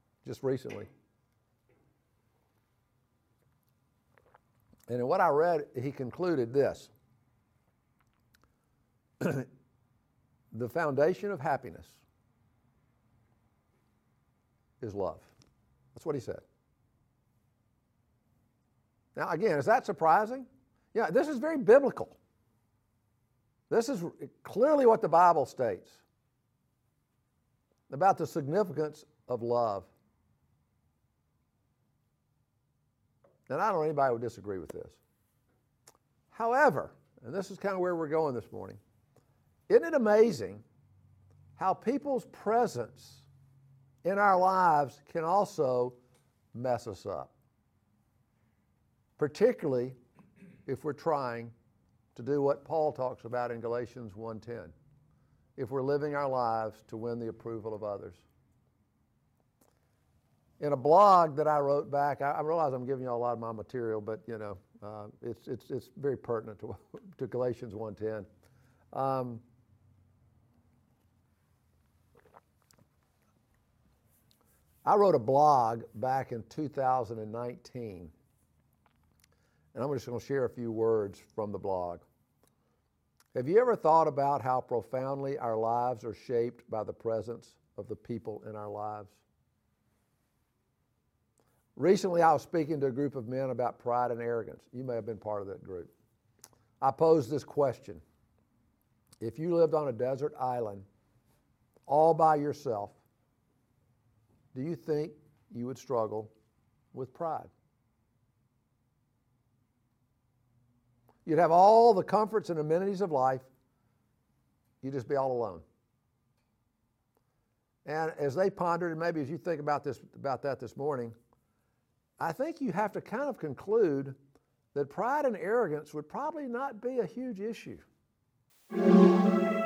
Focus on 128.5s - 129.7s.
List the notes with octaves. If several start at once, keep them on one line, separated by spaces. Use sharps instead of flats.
F#3 G#3 A3 F4 G4 C#5
E5